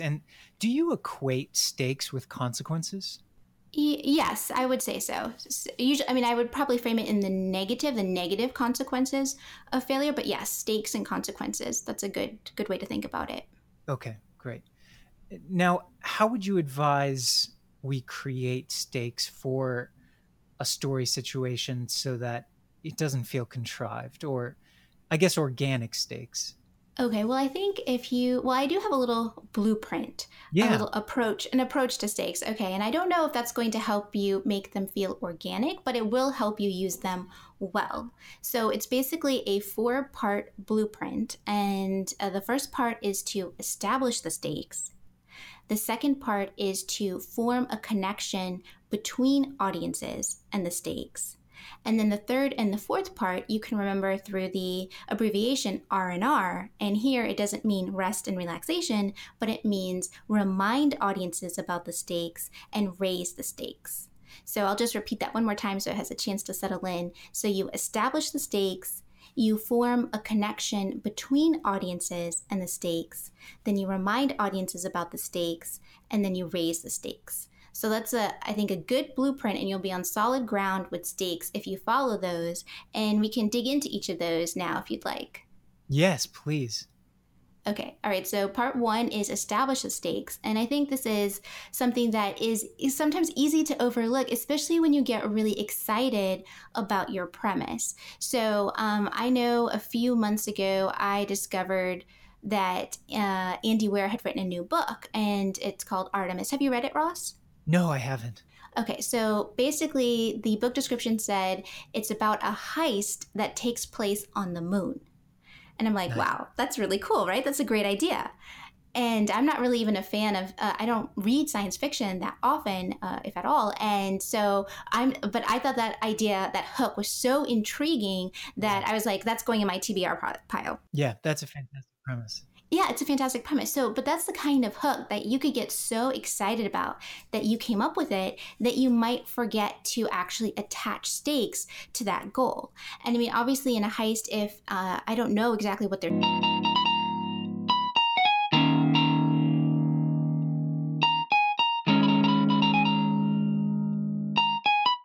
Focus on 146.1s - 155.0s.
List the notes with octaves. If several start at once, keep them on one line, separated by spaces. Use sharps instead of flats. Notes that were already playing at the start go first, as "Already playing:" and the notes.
Already playing: G#2 F3 B3 D#4
A#5
A#5
A#5
B5
A#5
B5
A#5
F#5
G#5
D#3 A#3 C#4 A#5
A#5
A#5
G#5
A#5
D#3 G#3 C#4 A#5
B5
A#5
A#5
B5
B5
A#5
G#5
A#5
A#5
G#5
B5